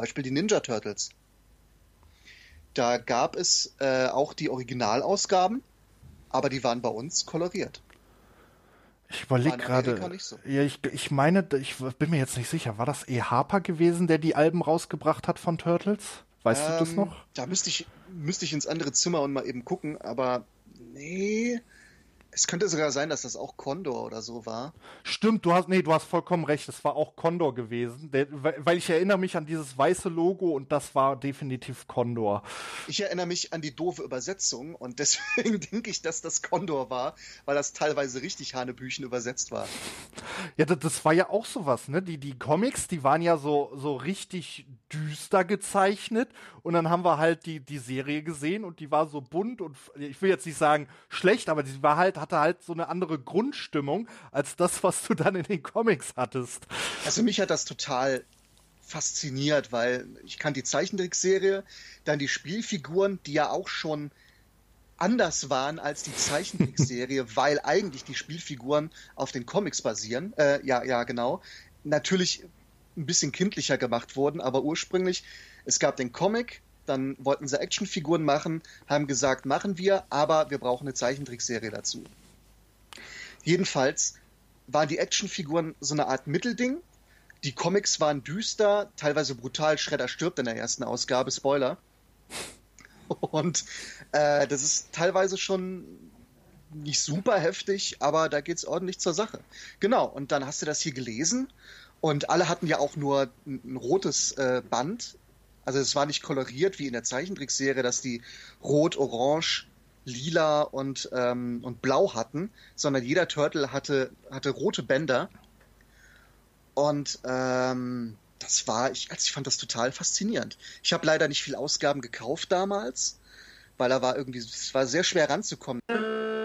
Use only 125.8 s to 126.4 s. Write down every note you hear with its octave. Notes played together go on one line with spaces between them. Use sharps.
A#3
A3